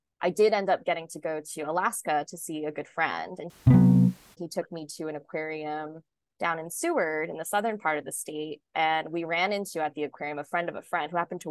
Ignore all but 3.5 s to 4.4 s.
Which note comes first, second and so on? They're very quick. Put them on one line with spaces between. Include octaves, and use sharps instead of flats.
C3 B3 F#3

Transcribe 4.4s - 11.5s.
he took me to an aquarium down in Seward in the southern part of the state. And we ran into at the aquarium a friend of a friend who happened to